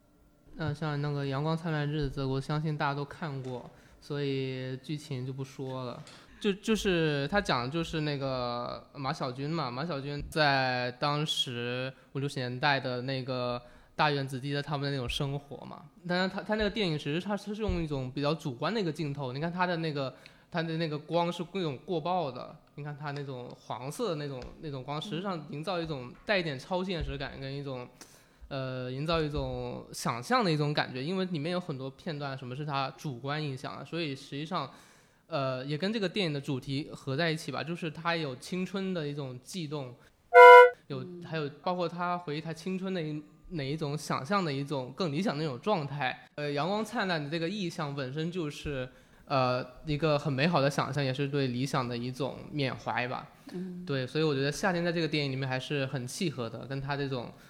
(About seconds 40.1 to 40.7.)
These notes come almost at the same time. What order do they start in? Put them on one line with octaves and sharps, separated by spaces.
B4 F5 B5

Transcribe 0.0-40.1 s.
嗯，像那个《阳光灿烂日子》，我相信大家都看过，所以剧情就不说了。就就是他讲的就是那个马小军嘛，马小军在当时五六十年代的那个大院子弟的他们的那种生活嘛。但是他他那个电影其实他他是用一种比较主观的一个镜头，你看他的那个他的那个光是那种过曝的，你看他那种黄色的那种那种光，实际上营造一种带一点超现实感跟一种呃营造一种想象的一种感觉，因为里面有很多片段什么是他主观印象啊，所以实际上。呃，也跟这个电影的主题合在一起吧，就是他有青春的一种悸动，